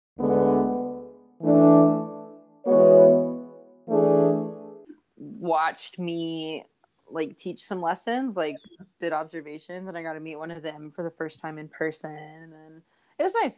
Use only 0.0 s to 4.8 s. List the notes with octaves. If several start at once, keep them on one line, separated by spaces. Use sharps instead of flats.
D2 D3 G#3 B3
E3 A3 D4
E3 G#3 B3 F#4 C#5
E3 A3 D4 G#4